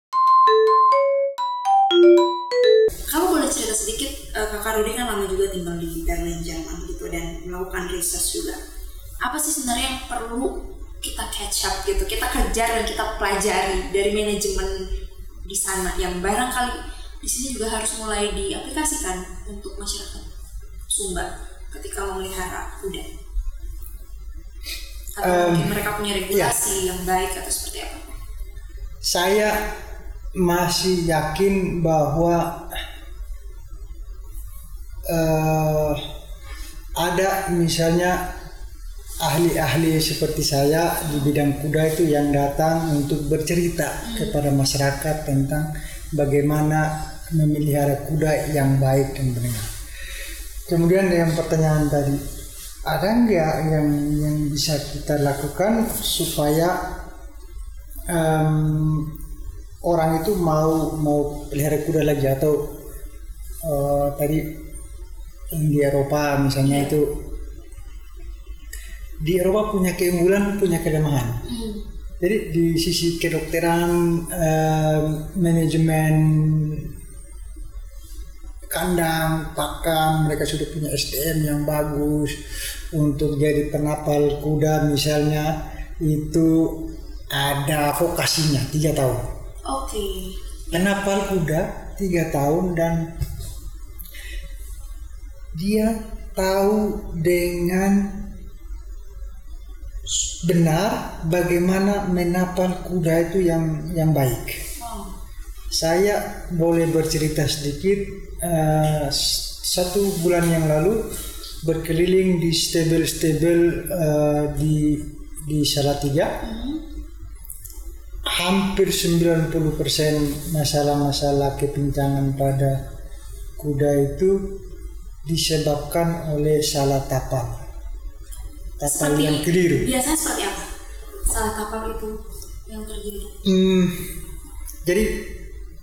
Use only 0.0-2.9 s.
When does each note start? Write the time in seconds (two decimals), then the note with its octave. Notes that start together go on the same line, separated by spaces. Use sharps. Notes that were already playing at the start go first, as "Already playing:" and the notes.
0.13 C6
0.27 C6
0.47 A4
0.67 C6
0.92 C#5
1.38 B5
1.65 G5
1.91 F4
2.03 D5
2.17 B5
2.51 B4
2.64 A4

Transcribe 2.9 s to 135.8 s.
Kamu boleh cerita sedikit, eh, kakak Rudi kan lama juga tinggal di Berlin, Jerman gitu dan melakukan research juga. Apa sih sebenarnya yang perlu kita catch up gitu, kita kejar dan kita pelajari dari manajemen di sana yang barangkali di sini juga harus mulai diaplikasikan untuk masyarakat Sumba ketika memelihara kuda. Atau Em, mungkin mereka punya regulasi yang baik atau seperti apa? Saya masih yakin bahwa eh, ada misalnya ahli-ahli seperti saya di bidang kuda itu yang datang untuk bercerita kepada masyarakat tentang bagaimana memelihara kuda yang baik dan benar. Kemudian yang pertanyaan tadi, ada nggak yang yang bisa kita lakukan supaya em, orang itu mau mau pelihara kuda lagi atau eh, tadi yang di Eropa misalnya itu di Eropa punya keunggulan punya kelemahan. Jadi di sisi kedokteran em, manajemen kandang, pakan, mereka sudah punya SDM yang bagus untuk jadi penapal kuda misalnya itu ada vokasinya tiga tahun. Oke. Penapal kuda tiga tahun dan dia tahu dengan benar bagaimana menapal kuda itu yang yang baik. Saya boleh bercerita sedikit. s- satu bulan yang lalu berkeliling di stable-stable eh, di di Salatiga. Hampir 90% masalah-masalah kepincangan pada kuda itu disebabkan oleh salah tapal. Tapal yang keliru. Biasanya seperti apa? Salah kapal itu yang terjadi. Hmm, jadi